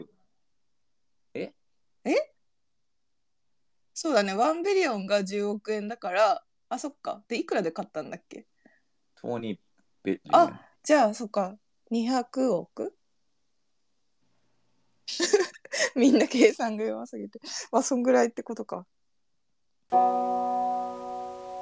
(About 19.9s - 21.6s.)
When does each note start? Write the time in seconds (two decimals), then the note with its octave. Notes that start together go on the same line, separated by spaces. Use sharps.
19.92 F#3 B3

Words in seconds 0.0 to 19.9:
億 そうだね、1ビリオンが10億円だから、あ、そっか。で、いくらで買ったんだっけ？20 billion。あじゃあ、そっか。200億 みんな計算が弱すぎて。まあ、そんぐらいってことか。